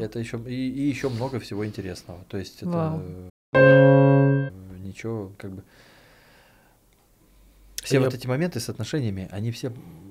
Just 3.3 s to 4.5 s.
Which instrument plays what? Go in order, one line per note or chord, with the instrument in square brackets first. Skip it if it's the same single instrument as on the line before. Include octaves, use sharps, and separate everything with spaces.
[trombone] C#3 [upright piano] C5